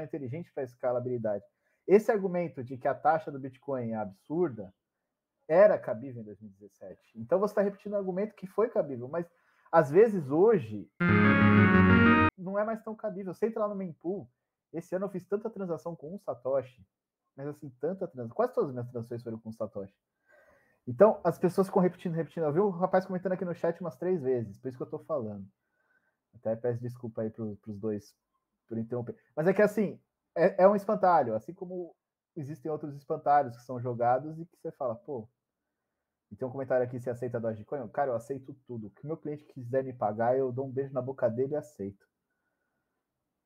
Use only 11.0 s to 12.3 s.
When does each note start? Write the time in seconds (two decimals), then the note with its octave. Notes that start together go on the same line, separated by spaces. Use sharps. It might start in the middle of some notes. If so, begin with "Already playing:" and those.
Already playing: F3
11.08 G#2
11.24 C#4
11.41 G#2
11.57 F#3
11.74 F#2
11.90 A#3
12.06 D#4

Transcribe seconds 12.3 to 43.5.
não é mais tão cabível. Você entra lá no Mempool, esse ano eu fiz tanta transação com um Satoshi, mas assim, tanta transação. Quase todas as minhas transações foram com um Satoshi. Então as pessoas ficam repetindo, repetindo. Eu vi o rapaz comentando aqui no chat umas três vezes, por isso que eu estou falando. Até peço desculpa aí para os dois por interromper. Mas é que assim, é, é, um espantalho, assim como existem outros espantalhos que são jogados e que você fala, pô. E tem um comentário aqui: se aceita Dogecoin? Cara, eu aceito tudo. O que meu cliente quiser me pagar, eu dou um beijo na boca dele e aceito.